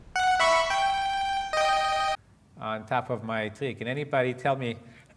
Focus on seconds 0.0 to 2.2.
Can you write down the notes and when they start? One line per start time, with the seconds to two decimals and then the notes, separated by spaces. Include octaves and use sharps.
0.16 F#5
0.40 E5 B5 C#6
0.70 G5
1.53 D#5 G5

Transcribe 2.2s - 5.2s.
on top of my tree. Can anybody tell me